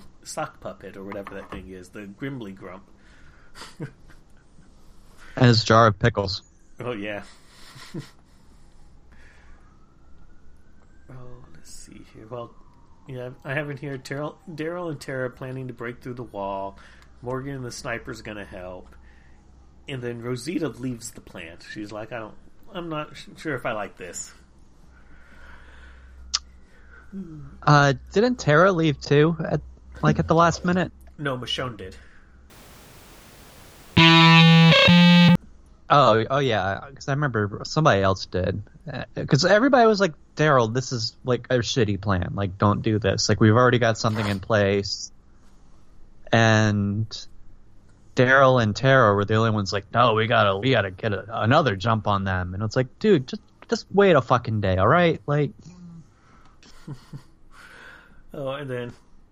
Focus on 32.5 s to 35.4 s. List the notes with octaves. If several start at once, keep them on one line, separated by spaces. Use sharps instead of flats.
E3
C5 C#5
F3